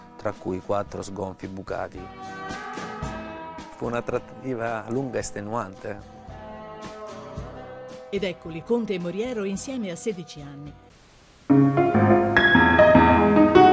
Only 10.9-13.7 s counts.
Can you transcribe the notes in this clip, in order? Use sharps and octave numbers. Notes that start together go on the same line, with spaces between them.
C#3
F4
G#1
F4
G#6
E2
D#5
E2
G#3
D#4
F#4